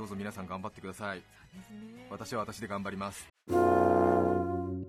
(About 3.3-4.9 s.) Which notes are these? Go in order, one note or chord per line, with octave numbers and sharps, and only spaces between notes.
B1 F#2 F4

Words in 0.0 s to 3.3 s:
どうぞ皆さん頑張ってください。ね。私は私で頑張ります。